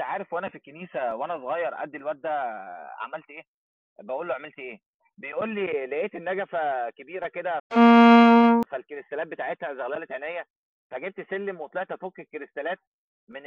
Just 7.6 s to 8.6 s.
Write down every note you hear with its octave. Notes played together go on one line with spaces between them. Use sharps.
A#3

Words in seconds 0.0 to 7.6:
عارف وأنا في الكنيسة وأنا صغير قد الواد ده عملت إيه؟ بقول له عملت إيه بيقول لي لقيت النجفة كبيرة كده